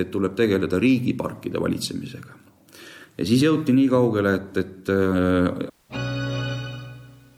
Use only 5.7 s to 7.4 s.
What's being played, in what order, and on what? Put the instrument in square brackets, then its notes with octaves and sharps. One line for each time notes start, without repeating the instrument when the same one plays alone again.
[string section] B1 B2 D3 C#4 D#6 F#6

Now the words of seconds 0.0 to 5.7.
et tuleb tegeleda riigiparkide valitsemisega. ja siis jõuti nii kaugele, et, et äh,